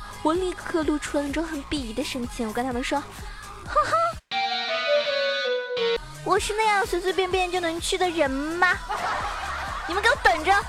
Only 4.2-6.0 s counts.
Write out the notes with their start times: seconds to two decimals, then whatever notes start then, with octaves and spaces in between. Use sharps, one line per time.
4.32 A#3 G5
4.50 F#5
4.68 B3 E5
4.87 D5
4.96 A#3
5.05 B3 D5
5.09 C#5
5.41 C#5
5.45 B4
5.77 F#3 A#4